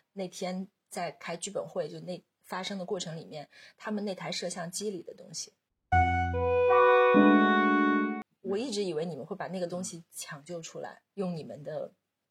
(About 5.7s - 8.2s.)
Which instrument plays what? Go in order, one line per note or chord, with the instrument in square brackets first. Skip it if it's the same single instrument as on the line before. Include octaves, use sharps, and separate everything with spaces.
[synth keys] F2 [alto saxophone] F#5
[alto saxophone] B4
[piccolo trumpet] F#4 [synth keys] F#5 B5 D6
[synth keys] G#3 A3 D4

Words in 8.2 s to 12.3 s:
我一直以为你们会把那个东西抢救出来，用你们的